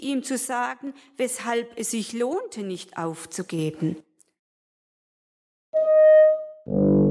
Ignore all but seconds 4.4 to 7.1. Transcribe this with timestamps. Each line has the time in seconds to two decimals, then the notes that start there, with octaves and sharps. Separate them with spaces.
5.75 D#5
6.68 G1